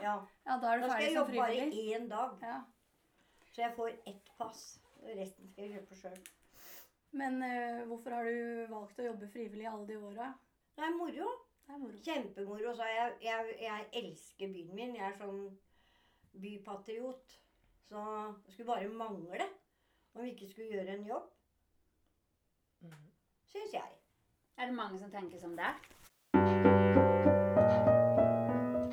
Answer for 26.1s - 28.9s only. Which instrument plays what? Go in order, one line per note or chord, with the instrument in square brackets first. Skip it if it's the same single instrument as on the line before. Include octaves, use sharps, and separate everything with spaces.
[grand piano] G2 [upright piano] F#4
[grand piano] G2 [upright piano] B4
[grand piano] G2 [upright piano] C5
[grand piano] G2 [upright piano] D5
[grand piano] A#2 [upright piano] D#5
[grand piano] A#2 [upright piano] D#5
[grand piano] A#2 [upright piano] E5
[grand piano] B3
[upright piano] D#5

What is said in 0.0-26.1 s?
Ja. Ja, da er du Da skal jeg jobbe bare én dag. Ja. Så jeg får ett pass. Resten skal jeg kjøpe sjøl. Men uh, hvorfor har du valgt å jobbe frivillig alle de åra? Det er moro. Det er moro. Kjempemoro. Så jeg, jeg, jeg elsker byen min. Jeg er sånn bypatriot. Så det skulle bare mangle om vi ikke skulle gjøre en jobb. Syns jeg. Er det mange som tenker som deg?